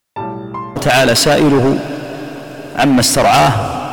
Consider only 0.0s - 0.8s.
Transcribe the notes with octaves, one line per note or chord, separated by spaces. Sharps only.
B1 A2 G3 A5
C6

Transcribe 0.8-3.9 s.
تعالى سائله عما استرعاه.